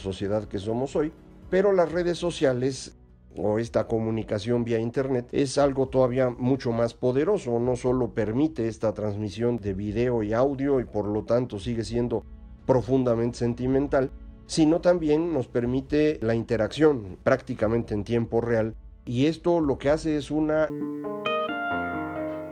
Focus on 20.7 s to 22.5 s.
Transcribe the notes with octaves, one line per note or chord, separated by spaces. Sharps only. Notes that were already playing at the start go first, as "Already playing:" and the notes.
Already playing: D3
D3
G#3
A#3 D#5
D4 F5
F2
D#3
D#4